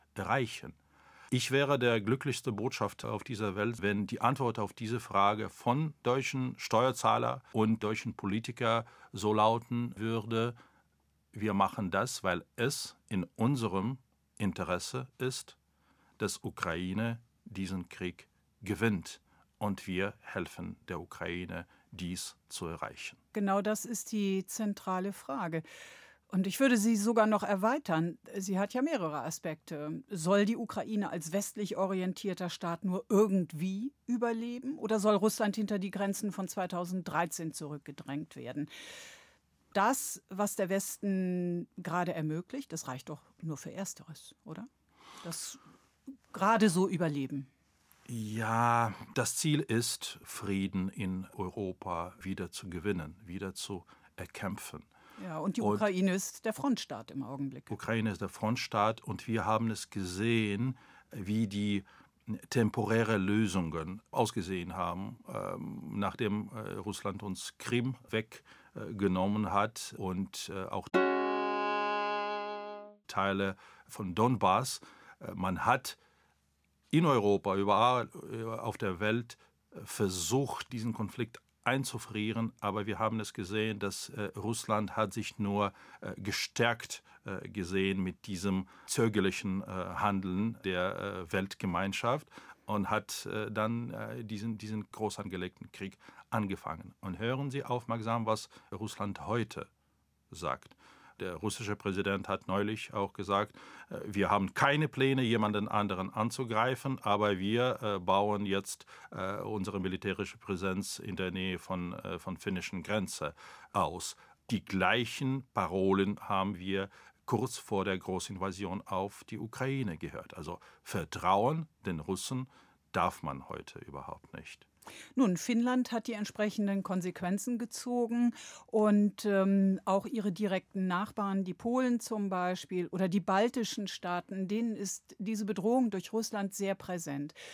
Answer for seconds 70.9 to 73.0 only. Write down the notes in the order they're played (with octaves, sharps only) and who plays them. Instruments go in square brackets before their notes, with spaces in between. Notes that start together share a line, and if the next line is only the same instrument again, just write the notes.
[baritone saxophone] G#3 [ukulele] C#4 F#4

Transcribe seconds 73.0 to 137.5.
Teile von Donbass. Äh, man hat in Europa, überall auf der Welt versucht, diesen Konflikt einzufrieren, aber wir haben es gesehen, dass äh, Russland hat sich nur äh, gestärkt äh, gesehen mit diesem zögerlichen äh, Handeln der äh, Weltgemeinschaft und hat äh, dann diesen, diesen groß angelegten Krieg angefangen. Und hören Sie aufmerksam, was Russland heute sagt. Der russische Präsident hat neulich auch gesagt, äh, wir haben keine Pläne, jemanden anderen anzugreifen, aber wir äh, bauen jetzt äh, unsere militärische Präsenz in der Nähe von, von finnischen Grenze aus. Die gleichen Parolen haben wir kurz vor der Großinvasion auf die Ukraine gehört. Also Vertrauen den Russen darf man heute überhaupt nicht. Nun, Finnland hat die entsprechenden Konsequenzen gezogen und ähm, auch ihre direkten Nachbarn, die Polen zum Beispiel oder die baltischen Staaten, denen ist diese Bedrohung durch Russland sehr präsent.